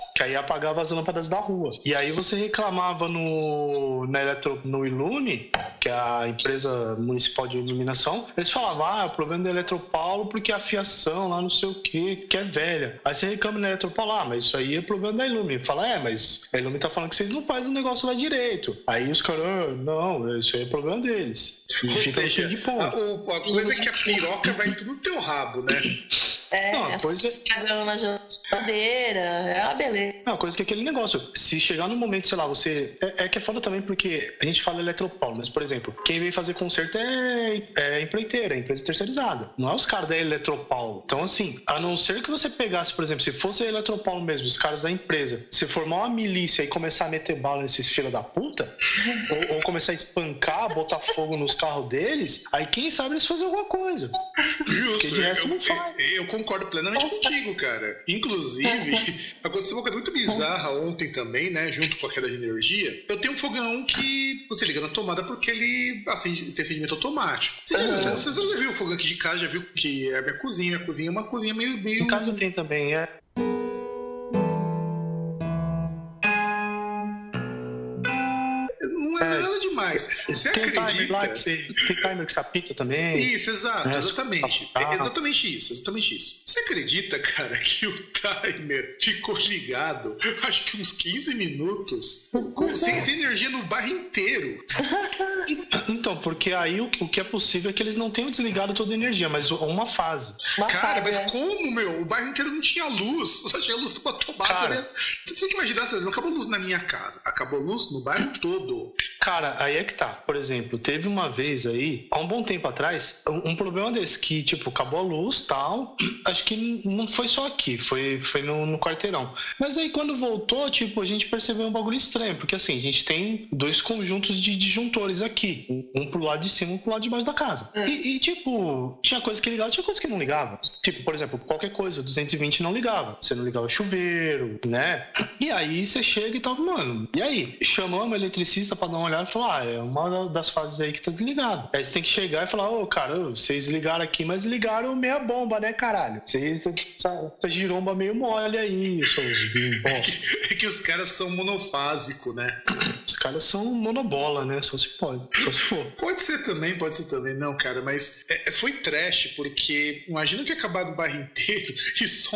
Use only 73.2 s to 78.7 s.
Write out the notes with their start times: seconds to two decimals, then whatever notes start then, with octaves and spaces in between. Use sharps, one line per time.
73.36 B3 G#4 A#4
74.33 E3 G3 F4 A4 B4 A5
75.40 D2 E3
76.24 G#3 G#5
77.34 B1
78.05 C4 B4